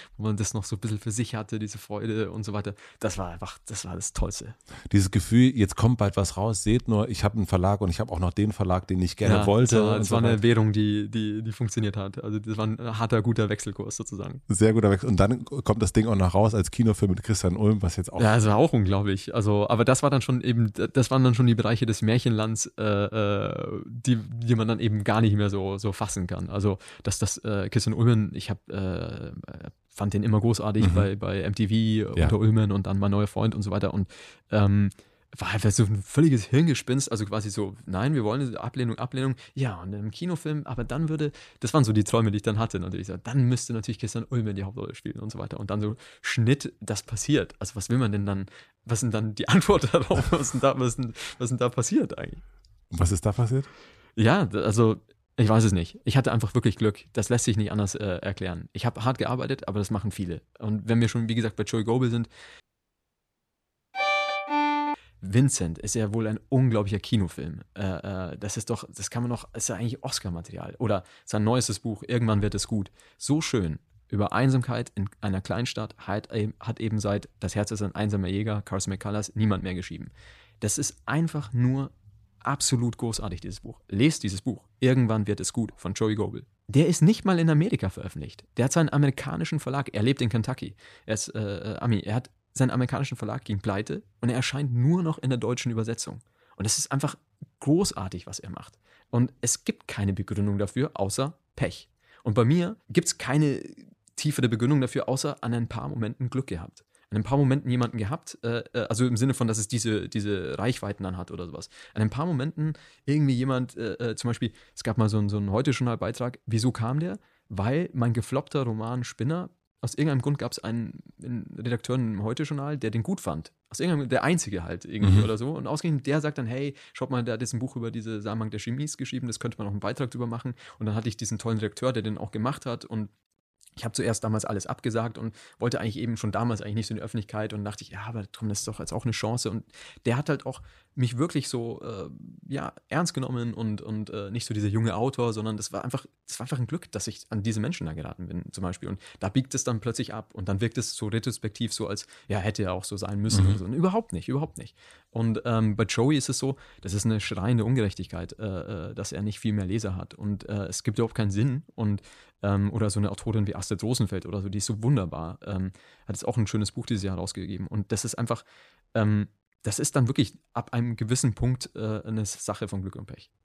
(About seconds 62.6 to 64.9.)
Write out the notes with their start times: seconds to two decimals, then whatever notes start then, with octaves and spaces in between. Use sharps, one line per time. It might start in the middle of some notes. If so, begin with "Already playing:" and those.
63.96 D5 G5
64.49 D4